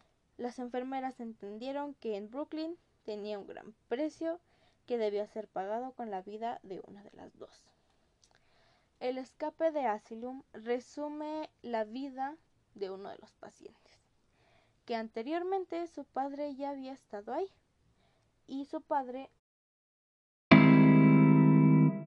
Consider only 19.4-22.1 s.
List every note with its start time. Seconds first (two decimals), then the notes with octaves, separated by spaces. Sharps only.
20.52 D#3 G3 G#3 C4 E4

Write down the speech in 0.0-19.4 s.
las enfermeras entendieron que en Brooklyn tenía un gran precio que debía ser pagado con la vida de una de las dos. El escape de Asylum resume la vida de uno de los pacientes, que anteriormente su padre ya había estado ahí y su padre